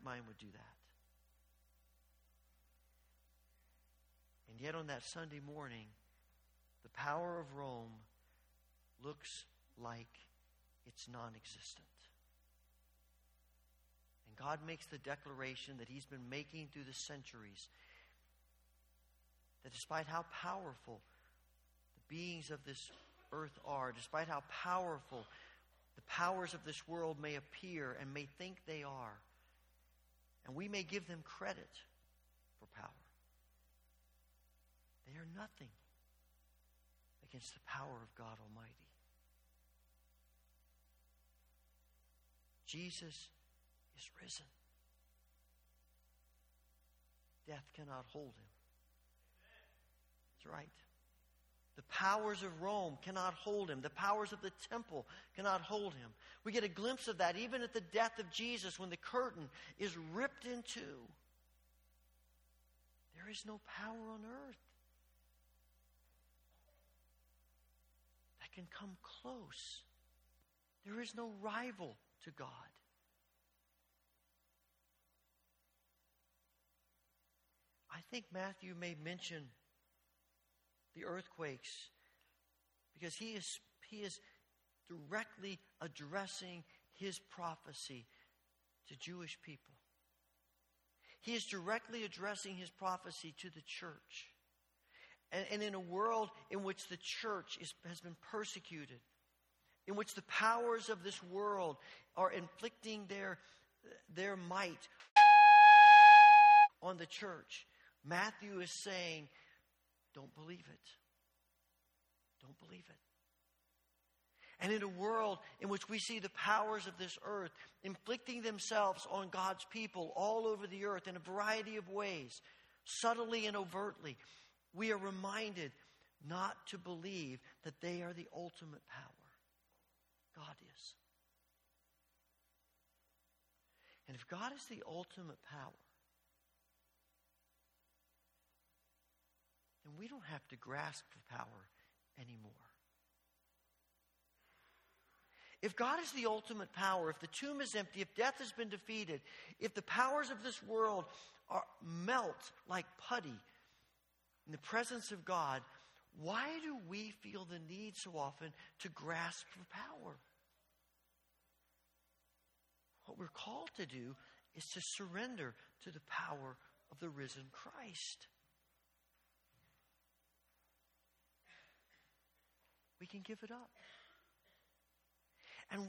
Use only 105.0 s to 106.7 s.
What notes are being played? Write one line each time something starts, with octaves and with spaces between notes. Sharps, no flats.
G#5